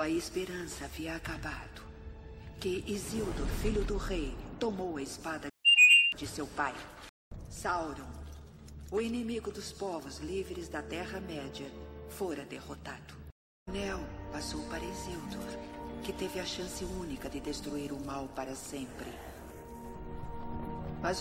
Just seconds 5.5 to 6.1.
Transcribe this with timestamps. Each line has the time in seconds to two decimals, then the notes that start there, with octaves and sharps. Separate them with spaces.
5.66 F7
5.77 D#7
5.88 F7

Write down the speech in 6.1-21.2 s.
de seu pai. Sauron, o inimigo dos povos livres da Terra-média, fora derrotado. Nel passou para Isildur, que teve a chance única de destruir o mal para sempre. Mas